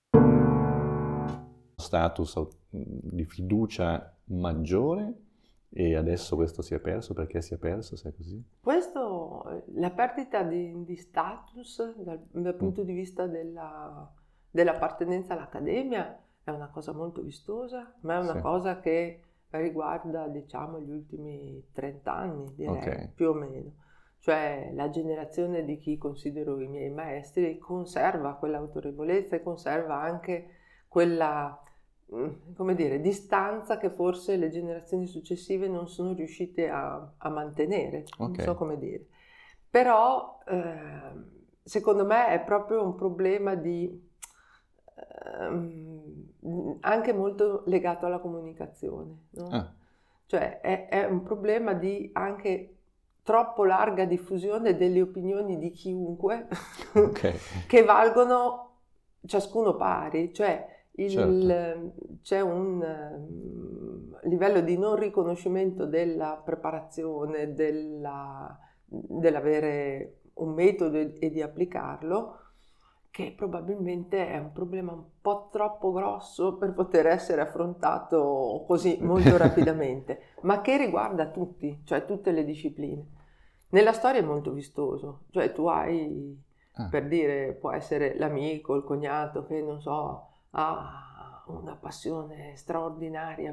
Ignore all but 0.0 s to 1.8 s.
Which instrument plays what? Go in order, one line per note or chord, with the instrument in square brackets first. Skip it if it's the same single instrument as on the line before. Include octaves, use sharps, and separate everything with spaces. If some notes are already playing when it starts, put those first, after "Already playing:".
[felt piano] D2 B2 D3 A#3